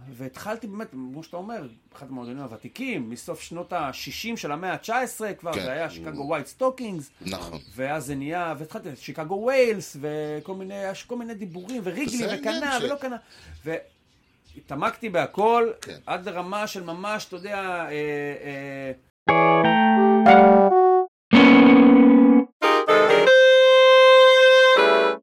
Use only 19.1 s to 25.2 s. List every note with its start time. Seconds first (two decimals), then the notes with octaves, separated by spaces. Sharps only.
19.29 E3 G#4 C#5 D5
19.64 A3 G5 A#5
19.97 G4
20.26 G3 F5 F#5
20.71 F#4
21.33 A#3 B3 C#4
22.63 D#4 F4 G4 G#4 A#4
22.88 C3 D#3 G#3 D#4 A4
23.08 D3 D#3 F#3 G3 G#4 A#4
23.26 C5
24.76 G3 A3 C#4 E4 G#4 B4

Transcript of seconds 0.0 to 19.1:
והתחלתי באמת, כמו שאתה אומר, אחד המועדונים הוותיקים, מסוף שנות ה-60 של המאה ה-19, כבר כן. זה היה שיקגו ווייט סטוקינגס. נכון. ואז זה נהיה, והתחלתי, שיקגו וויילס, וכל מיני, יש כל מיני דיבורים, וריגלי, וקנה, ש- ולא קנה. והתעמקתי בהכל, כן. עד לרמה של ממש, אתה יודע, אה, אה,